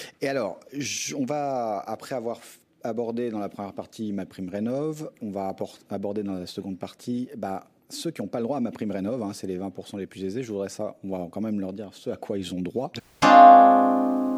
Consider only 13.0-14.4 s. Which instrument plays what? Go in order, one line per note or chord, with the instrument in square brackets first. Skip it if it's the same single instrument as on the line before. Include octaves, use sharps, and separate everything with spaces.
[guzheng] G#3 C4 D4 F4 G#4 C#5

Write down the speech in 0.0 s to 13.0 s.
Et alors, on va, après avoir abordé dans la première partie ma prime rénov, on va aborder dans la seconde partie bah, ceux qui n'ont pas le droit à ma prime rénov, hein, c'est les 20% les plus aisés. Je voudrais ça, on va quand même leur dire ce à quoi ils ont droit